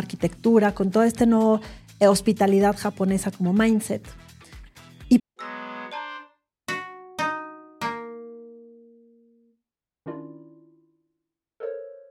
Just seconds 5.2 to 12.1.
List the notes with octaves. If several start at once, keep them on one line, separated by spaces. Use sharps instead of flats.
F#3 G#3 B3 E6 A#6
D4 C5 D5 A5 A#5
F#4
D#4
A#3
D#3 C#4 D4 E4 F4 D5
A4 A#4 C5 C#5